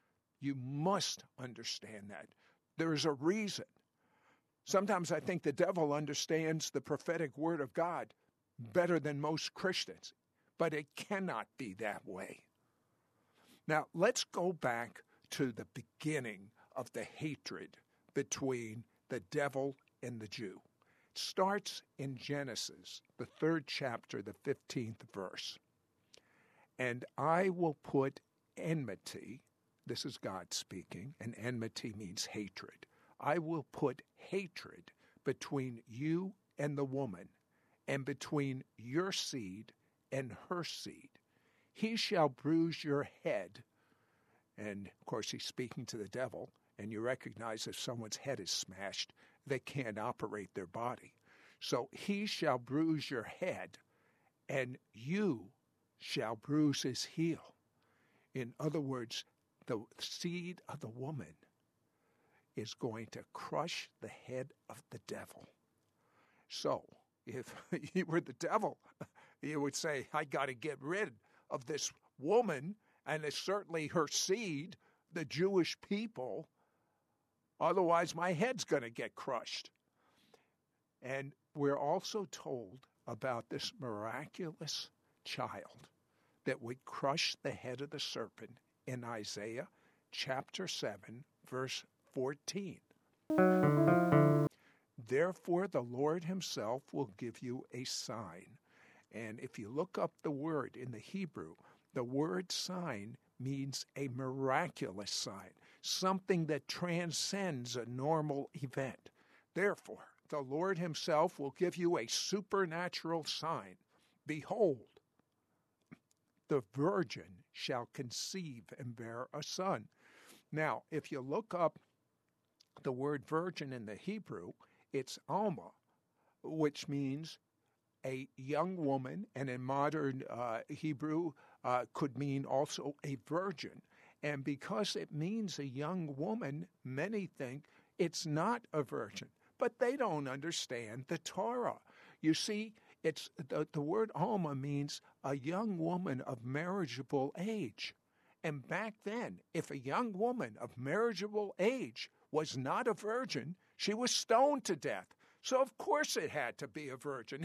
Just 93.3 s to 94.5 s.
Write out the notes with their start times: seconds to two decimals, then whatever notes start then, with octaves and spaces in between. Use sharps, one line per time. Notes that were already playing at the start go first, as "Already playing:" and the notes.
Already playing: D#4
93.38 F#3
93.63 D3
93.77 E4
93.87 F3 F4
94.12 D3 E4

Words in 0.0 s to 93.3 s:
You must understand that. There is a reason. Sometimes I think the devil understands the prophetic word of God better than most Christians, but it cannot be that way. Now, let's go back to the beginning of the hatred between the devil and the Jew. It starts in Genesis, the third chapter, the 15th verse. And I will put enmity, this is God speaking, and enmity means hatred. I will put hatred between you and the woman, and between your seed and her seed. He shall bruise your head. And of course, he's speaking to the devil, and you recognize if someone's head is smashed, they can't operate their body. So he shall bruise your head, and you shall bruise his heel. In other words, the seed of the woman is going to crush the head of the devil. So, if you were the devil, you would say, I got to get rid of this woman, and it's certainly her seed, the Jewish people. Otherwise, my head's going to get crushed. And we're also told about this miraculous child that would crush the head of the serpent in Isaiah chapter 7, verse 14.